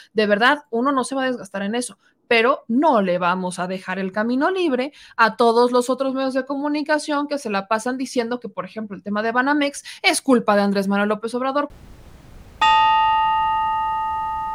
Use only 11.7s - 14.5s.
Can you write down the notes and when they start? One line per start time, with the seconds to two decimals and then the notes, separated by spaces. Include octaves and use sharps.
12.62 A5 D#6 A#6 F7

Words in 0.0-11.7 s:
De verdad, uno no se va a desgastar en eso pero no le vamos a dejar el camino libre a todos los otros medios de comunicación que se la pasan diciendo que, por ejemplo, el tema de Banamex es culpa de Andrés Manuel López Obrador,